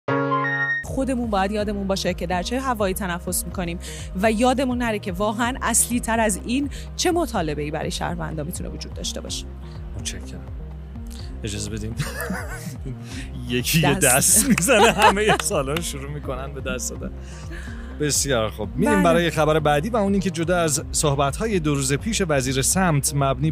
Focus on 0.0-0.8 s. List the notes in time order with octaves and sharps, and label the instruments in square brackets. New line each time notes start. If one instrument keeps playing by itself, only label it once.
[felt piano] C#3 C#4 A#4
[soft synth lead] C6
A#6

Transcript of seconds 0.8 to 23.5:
خودمون باید یادمون باشه که در چه هوایی تنفس می‌کنیم و یادمون نره که واقعا اصلی تر از این چه مطالبه ای برای شهروندا می‌تونه وجود داشته باشه. متشکرم. اجازه بدیم یکی دست, دست می‌زنه. همه سالن شروع می‌کنن به دست دادن. بسیار خوب. میریم بله. برای خبر بعدی و اون که جدا از صحبت‌های دو روز پیش وزیر سمت مبنی